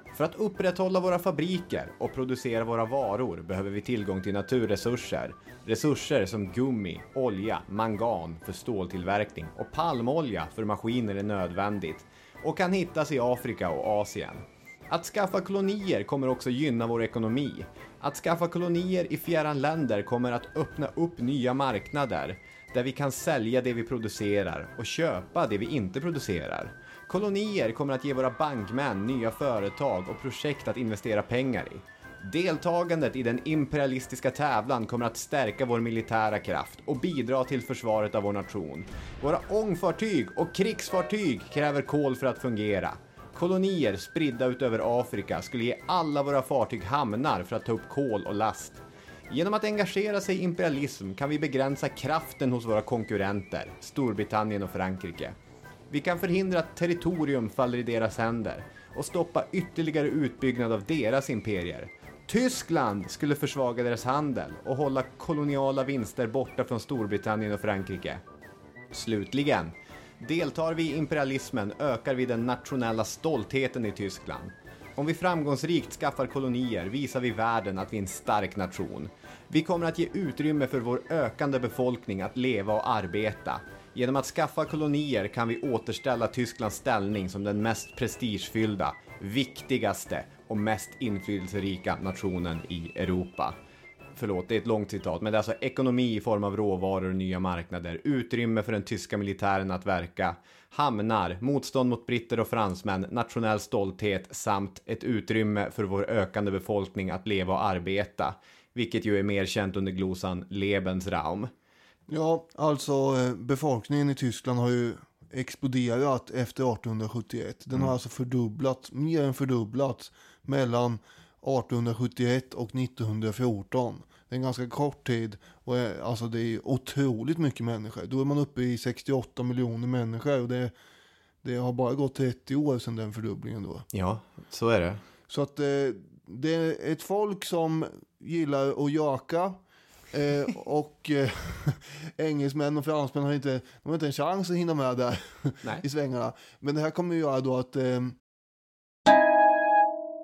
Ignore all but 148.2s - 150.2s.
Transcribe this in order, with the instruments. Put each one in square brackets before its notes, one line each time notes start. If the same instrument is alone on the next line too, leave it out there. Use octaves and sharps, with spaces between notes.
[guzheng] D#4 E4 [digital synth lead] G#5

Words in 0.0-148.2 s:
För att upprätthålla våra fabriker och producera våra varor behöver vi tillgång till naturresurser. Resurser som gummi, olja, mangan för ståltillverkning och palmolja för maskiner är nödvändigt och kan hittas i Afrika och Asien. Att skaffa kolonier kommer också gynna vår ekonomi. Att skaffa kolonier i fjärran länder kommer att öppna upp nya marknader där vi kan sälja det vi producerar och köpa det vi inte producerar. Kolonier kommer att ge våra bankmän nya företag och projekt att investera pengar i. Deltagandet i den imperialistiska tävlan kommer att stärka vår militära kraft och bidra till försvaret av vår nation. Våra ångfartyg och krigsfartyg kräver kol för att fungera. Kolonier spridda utöver Afrika skulle ge alla våra fartyg hamnar för att ta upp kol och last. Genom att engagera sig i imperialism kan vi begränsa kraften hos våra konkurrenter, Storbritannien och Frankrike. Vi kan förhindra att territorium faller i deras händer och stoppa ytterligare utbyggnad av deras imperier. Tyskland skulle försvaga deras handel och hålla koloniala vinster borta från Storbritannien och Frankrike. Slutligen, deltar vi i imperialismen ökar vi den nationella stoltheten i Tyskland. Om vi framgångsrikt skaffar kolonier visar vi världen att vi är en stark nation. Vi kommer att ge utrymme för vår ökande befolkning att leva och arbeta. Genom att skaffa kolonier kan vi återställa Tysklands ställning som den mest prestigefyllda, viktigaste och mest inflytelserika nationen i Europa. Förlåt, det är ett långt citat, men det är alltså ekonomi i form av råvaror och nya marknader, utrymme för den tyska militären att verka, hamnar, motstånd mot britter och fransmän, nationell stolthet samt ett utrymme för vår ökande befolkning att leva och arbeta, vilket ju är mer känt under glosan Lebensraum. Ja, alltså eh, befolkningen i Tyskland har ju exploderat efter 1871. Den har alltså fördubblats, mer än fördubblats mellan 1871 och 1914. Det är en ganska kort tid och är, alltså det är otroligt mycket människor. Då är man uppe i 68 miljoner människor och det, det har bara gått 30 år sedan den fördubblingen då. Ja, så är det. Så att eh, det är ett folk som gillar att jaka. Eh, och eh, engelsmän och fransmän har inte, de har inte en chans att hinna med där i svängarna. Men det här kommer ju göra då att eh,